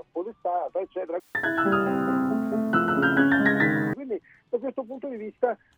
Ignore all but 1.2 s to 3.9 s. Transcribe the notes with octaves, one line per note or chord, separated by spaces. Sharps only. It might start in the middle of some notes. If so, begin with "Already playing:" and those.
A6
E4 F#6 G#6
E6 F#6
G3
D#6 F6
C4
C4
A3
A3
F3 E6 F#6
E6 F#6
C#3
F6 G6
C#4 F#6 G#6
G6 A6
G#3
G#6 A#6
D#3 A6 B6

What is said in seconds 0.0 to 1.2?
spodestata, eccetera.